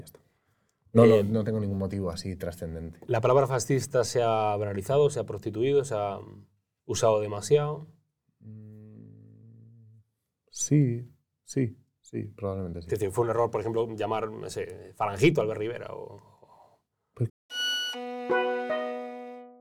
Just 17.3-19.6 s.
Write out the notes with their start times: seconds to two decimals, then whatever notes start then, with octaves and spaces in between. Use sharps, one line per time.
17.53 F#6
17.98 B3
18.30 F#4 B4
18.70 D#5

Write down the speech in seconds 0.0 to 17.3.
ya está. No, no, eh, no tengo ningún motivo así trascendente. ¿La palabra fascista se ha banalizado, se ha prostituido, se ha usado demasiado? Mm, sí, sí, sí, probablemente sí. Es decir, fue un error, por ejemplo, llamar ese falangito Albert Rivera o pues